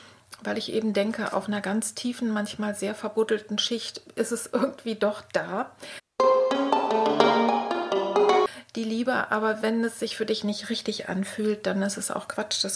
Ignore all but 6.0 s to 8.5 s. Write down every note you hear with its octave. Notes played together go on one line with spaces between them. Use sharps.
C5
C#4
A5
A3
D3
A#3
G#5
F4
G3
G#4
F#4